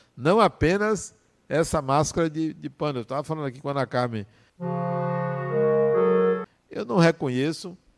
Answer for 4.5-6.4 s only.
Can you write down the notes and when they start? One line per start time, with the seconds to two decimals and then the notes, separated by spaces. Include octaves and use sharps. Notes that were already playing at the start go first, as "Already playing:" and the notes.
4.61 C#3 F3 F#4
5.50 G#3 A#4
5.94 F#3 F#4 G#4 A4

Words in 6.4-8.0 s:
Eu não reconheço